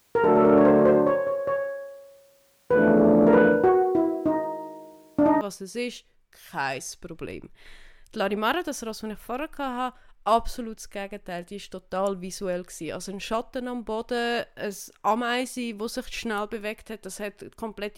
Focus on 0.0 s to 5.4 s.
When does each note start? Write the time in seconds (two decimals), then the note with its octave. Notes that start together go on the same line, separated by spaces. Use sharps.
0.15 A#4
0.23 D3 F#3 A3 D4 F#4 A4
0.35 A4
0.45 A#4
0.57 C#5
0.65 C5
0.85 C5
1.07 C#5
1.27 C#5
1.47 C#5
2.71 E2 C#3 F3 A3 D4 B4
3.27 A#4
3.33 B4
3.64 F#4
3.95 E4
4.26 D#4
5.19 D4
5.26 D#4